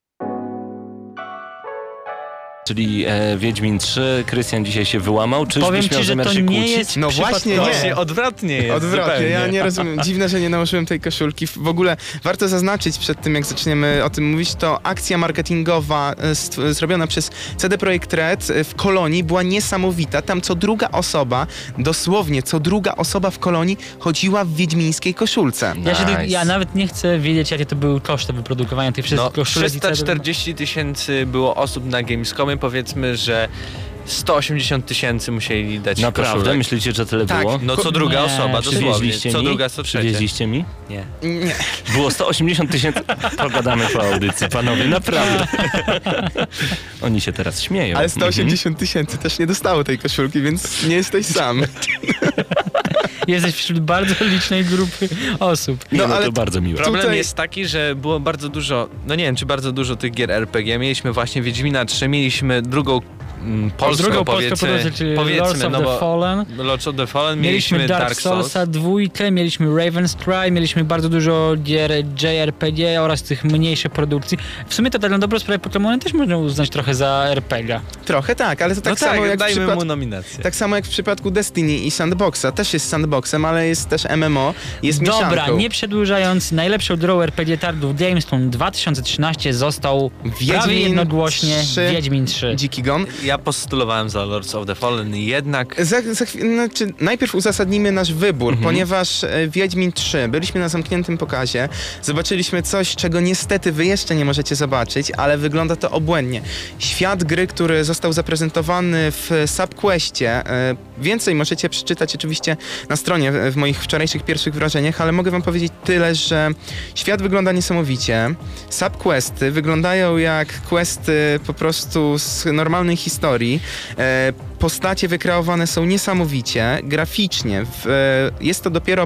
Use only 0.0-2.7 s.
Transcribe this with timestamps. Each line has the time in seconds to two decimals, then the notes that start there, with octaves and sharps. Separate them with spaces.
0.20 G#2 G#3 B3 C#4 F#4
1.17 E5 F#5 C#6 D6 F#6
1.64 A4 B4 C#5
2.06 D5 E5 F#5 G#5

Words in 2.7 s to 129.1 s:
czyli e, Wiedźmin 3. Krystian dzisiaj się wyłamał. Czyżbyś powiem miał ci, że zamiar to się nie kłócić? jest No właśnie nie. Właśnie odwrotnie jest Odwrotnie, zupełnie. ja nie rozumiem. Dziwne, że nie nałożyłem tej koszulki. W ogóle warto zaznaczyć przed tym, jak zaczniemy o tym mówić, to akcja marketingowa e, zrobiona przez CD Projekt Red e, w Kolonii była niesamowita. Tam co druga osoba, dosłownie co druga osoba w Kolonii chodziła w wiedźmińskiej koszulce. Ja, się, Nice. ja nawet nie chcę wiedzieć, jakie to były koszty wyprodukowania tych wszystkich No, koszulek i całego- 340 tysięcy było osób na Gamescomie, powiedzmy, że 180 tysięcy musieli dać Naprawdę? koszulek. Myślicie, że tyle Tak. było? No co druga Nie, osoba, dosłownie. Co mi? druga, co trzecia. Przywieźliście mi? Nie. Nie. Było 180 tysięcy. Pogadamy po audycji, panowie, naprawdę. Oni się teraz śmieją. Ale 180 tysięcy też nie dostało tej koszulki, więc nie jesteś sam. Jesteś wśród bardzo licznej grupy osób. No, No, ale to bardzo miłe. Problem Tutaj- jest taki, że było bardzo dużo, no nie wiem, czy bardzo dużo tych gier RPG. Mieliśmy właśnie Wiedźmina 3, mieliśmy drugą polską, Drugą polską powiedzmy, produkcję, czyli powiedzmy, Lords of no the bo Fallen. Lords of the Fallen, Mieliśmy Dark, Soulsa dwójkę, mieliśmy Raven's Cry, mieliśmy bardzo dużo gier JRPG oraz tych mniejszych produkcji. W sumie to tak na dobrą sprawę Pokémony też można uznać trochę za RPG. Trochę tak, ale to tak no samo tak, jak w dajmy przypadku... mu nominację. Tak samo jak w przypadku Destiny i Sandboxa. Też jest sandboxem, ale jest też MMO. Jest Dobra, mieszanką. nie przedłużając, najlepszą draw RPG targów Gamescom 2013 został prawie jednogłośnie 3. Wiedźmin 3. Dziki Gon. Ja postulowałem za Lords of the Fallen, jednak Za, za znaczy, najpierw uzasadnimy nasz wybór, Mhm. ponieważ e, Wiedźmin 3, byliśmy na zamkniętym pokazie, zobaczyliśmy coś, czego niestety wy jeszcze nie możecie zobaczyć, ale wygląda to obłędnie. Świat gry, który został zaprezentowany w Subquestie, e, więcej możecie przeczytać oczywiście na stronie e, w moich wczorajszych pierwszych wrażeniach, ale mogę wam powiedzieć tyle, że świat wygląda niesamowicie. Subquesty wyglądają jak questy po prostu z normalnej historii. E, postacie wykreowane są niesamowicie, graficznie. E, jest to dopiero